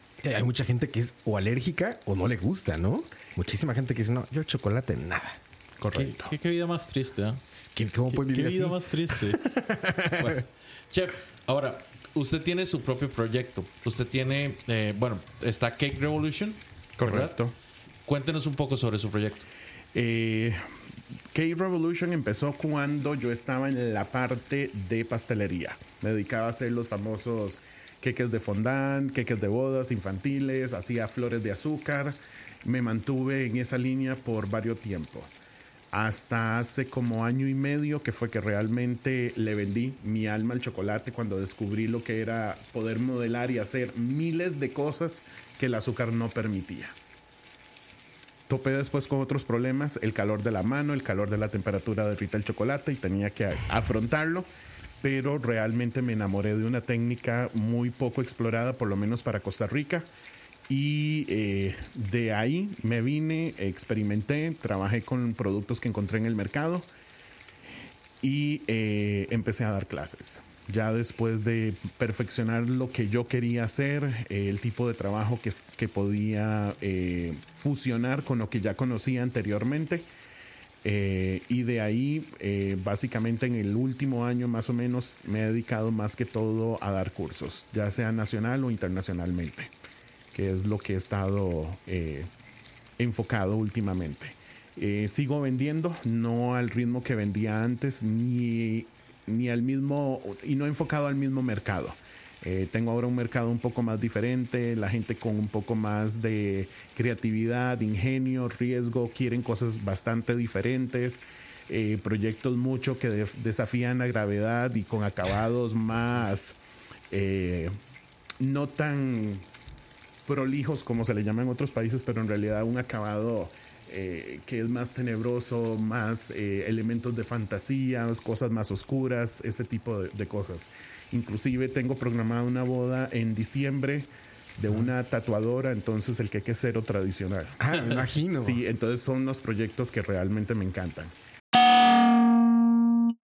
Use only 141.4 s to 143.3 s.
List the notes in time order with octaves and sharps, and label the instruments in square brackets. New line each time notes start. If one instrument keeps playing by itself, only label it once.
[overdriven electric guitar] A#3 F#5